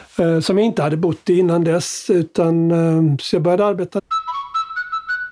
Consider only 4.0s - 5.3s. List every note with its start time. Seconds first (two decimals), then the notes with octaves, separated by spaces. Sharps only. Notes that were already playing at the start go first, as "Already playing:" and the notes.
4.10 E6
4.27 B5
4.33 C#6
4.54 E6
4.76 F#6
4.92 E6
5.08 F#6